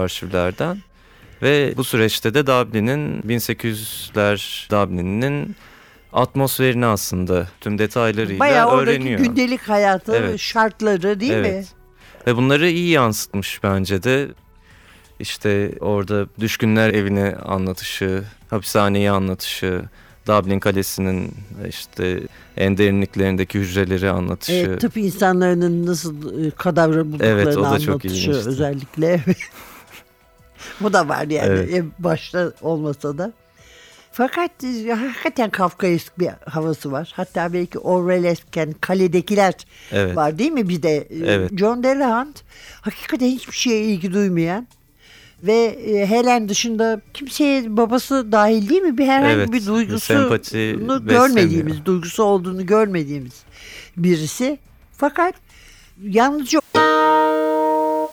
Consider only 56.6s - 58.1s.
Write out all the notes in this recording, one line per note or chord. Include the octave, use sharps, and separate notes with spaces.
D#4 A#4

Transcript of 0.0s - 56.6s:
arşivlerden. Ve bu süreçte de Dublin'in 1800'ler Dublin'in atmosferini aslında tüm detaylarıyla Bayağı öğreniyor. gündelik hayatı, Evet. şartları değil mi? Evet. Ve bunları iyi yansıtmış bence de. İşte orada düşkünler evini anlatışı, hapishaneyi anlatışı, Dublin Kalesi'nin işte en derinliklerindeki hücreleri anlatışı. E, tıp insanlarının nasıl e, kadavra bulduklarını Evet, o da çok anlatışı ilginçti. özellikle. Bu da var yani Evet. en başta olmasa da. Fakat e, hakikaten Kafkaesk bir havası var. Hatta belki Orwellesken kaledekiler Evet. var değil mi bir de? E, Evet. John Delahunt hakikaten hiçbir şeye ilgi duymayan ve e, Helen dışında kimseye babası dahil değil mi? Bir herhangi Evet, bir duygusunu görmediğimiz, duygusu olduğunu görmediğimiz birisi. Fakat yalnızca